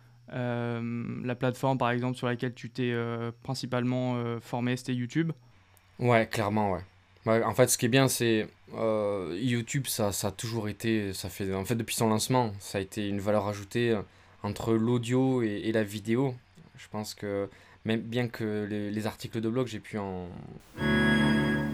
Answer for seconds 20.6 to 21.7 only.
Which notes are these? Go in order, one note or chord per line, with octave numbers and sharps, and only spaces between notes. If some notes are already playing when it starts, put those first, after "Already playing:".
D2 B2 E3 F#3 G#6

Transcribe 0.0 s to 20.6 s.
la plateforme par exemple sur laquelle tu t'es principalement formé? C'était YouTube? Ouais, clairement, ouais. En fait, ce qui est bien, c'est YouTube, ça, ça a toujours été, ça fait, en fait, depuis son lancement, ça a été une valeur ajoutée entre l'audio et la vidéo. Je pense que même bien que les, articles de blog, j'ai pu en,